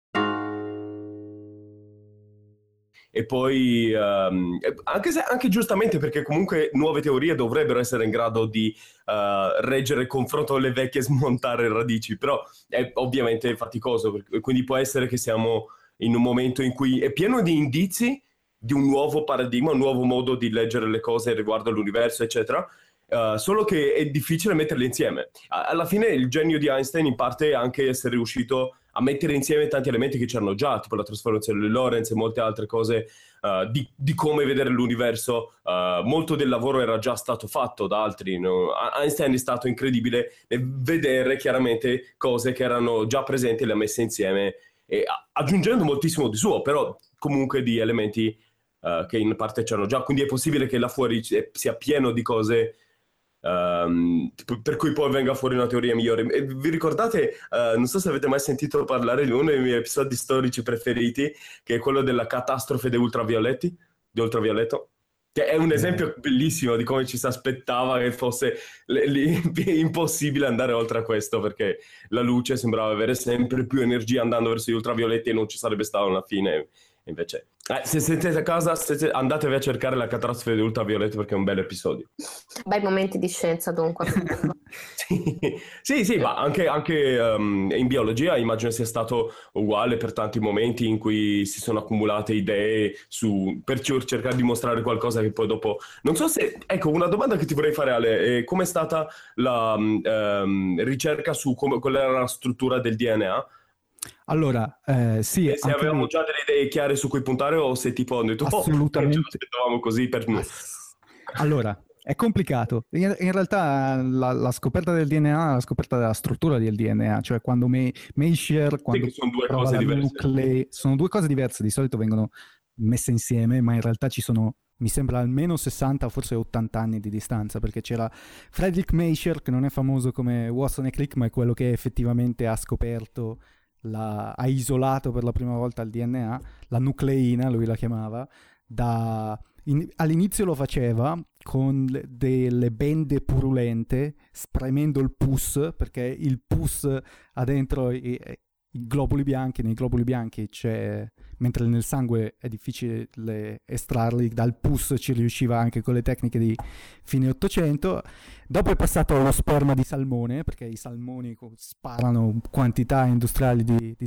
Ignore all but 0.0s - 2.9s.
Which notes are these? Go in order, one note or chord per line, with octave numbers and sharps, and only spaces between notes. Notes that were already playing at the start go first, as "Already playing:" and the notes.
G#2 F#4 F5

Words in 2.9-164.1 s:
e poi um, anche, se, anche giustamente perché comunque nuove teorie dovrebbero essere in grado di uh, reggere il confronto con le vecchie e smontare radici, però è ovviamente faticoso, quindi può essere che siamo in un momento in cui è pieno di indizi di un nuovo paradigma, un nuovo modo di leggere le cose riguardo all'universo, eccetera, Uh, solo che è difficile metterle insieme. Alla fine il genio di Einstein in parte è anche essere riuscito a mettere insieme tanti elementi che c'erano già, tipo la trasformazione di Lorentz e molte altre cose uh, di, di, come vedere l'universo. Uh, molto del lavoro era già stato fatto da altri. No? Einstein è stato incredibile nel vedere chiaramente cose che erano già presenti e le ha messe insieme, e, aggiungendo moltissimo di suo, però comunque di elementi che in parte c'erano già. Quindi è possibile che là fuori sia pieno di cose Um, per cui poi venga fuori una teoria migliore. E vi ricordate, uh, non so se avete mai sentito parlare di uno dei miei episodi storici preferiti, che è quello della catastrofe dei ultravioletti, di ultravioletto? Che è un esempio bellissimo di come ci si aspettava che fosse l- l- impossibile andare oltre a questo, perché la luce sembrava avere sempre più energia andando verso gli ultravioletti e non ci sarebbe stata una fine. Invece, eh, se siete a casa, se, andatevi a cercare la catastrofe di ultravioletto perché è un bel episodio. Bei momenti di scienza, dunque. sì, sì, sì, ma anche, anche um, in biologia immagino sia stato uguale per tanti momenti in cui si sono accumulate idee su, per cercare di mostrare qualcosa che poi dopo. Non so se. Ecco, una domanda che ti vorrei fare, Ale, è com'è stata la um, ricerca su come, qual era la struttura del DNA? Allora, eh, sì. Se avevamo lì... già delle idee chiare su cui puntare o se tipo hanno detto, Assolutamente. oh, ce l'aspettavamo così per noi. Allora, è complicato. In, in realtà la, la, scoperta del DNA è la scoperta della struttura del DNA, cioè quando May, Mayshare, quando sì, sono due cose diverse. Nuclei, sono due cose diverse, di solito vengono messe insieme, ma in realtà ci sono mi sembra almeno 60, forse 80 anni di distanza, perché c'era Friedrich Meischer, che non è famoso come Watson e Crick, ma è quello che effettivamente ha scoperto, la, ha isolato per la prima volta il DNA, la nucleina, lui la chiamava, da, in, all'inizio lo faceva con delle bende purulente, spremendo il pus, perché il pus ha dentro i globuli bianchi, nei globuli bianchi c'è mentre nel sangue è difficile estrarli, dal pus ci riusciva anche con le tecniche di fine 800. Dopo è passato allo sperma di salmone, perché i salmoni sparano quantità industriali di, di